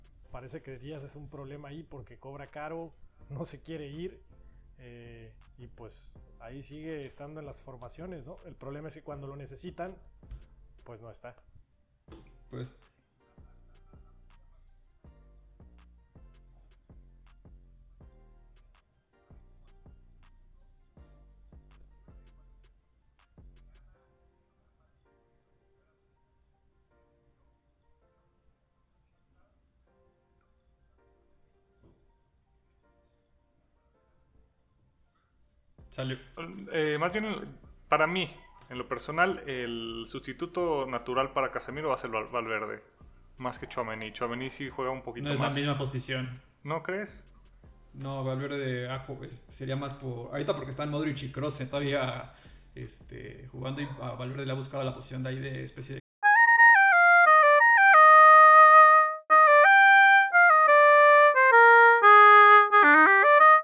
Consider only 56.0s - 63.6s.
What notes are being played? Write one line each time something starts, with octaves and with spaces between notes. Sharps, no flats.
G#5
A#5
A#5
A#5
G5
F5
D#5
D5
A#5
G5
D#5
D#5
D5
G5
F5
D#5
D5
C5
A#4
G#4
G#4
D4
D#4
G4
D5
D#5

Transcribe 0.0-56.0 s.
parece que Díaz es un problema ahí porque cobra caro, no se quiere ir. Eh, y pues ahí sigue estando en las formaciones, ¿no? El problema es que cuando lo necesitan, pues no está. Pues Eh, más bien, para mí, en lo personal, el sustituto natural para Casemiro va a ser Valverde. Más que Chouameni. Chouameni sí juega un poquito no es más. la misma posición. ¿No crees? No, Valverde ah, sería más por... Ahorita porque están Modric y Kroos todavía este, jugando y a Valverde le ha buscado la posición de ahí de especie de